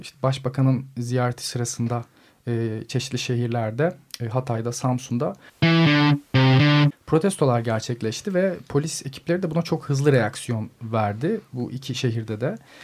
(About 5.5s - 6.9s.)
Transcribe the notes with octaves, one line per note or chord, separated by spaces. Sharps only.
E3
D3
C3
D3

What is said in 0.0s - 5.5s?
İşte başbakanın ziyareti sırasında e, çeşitli şehirlerde e, Hatay'da, Samsun'da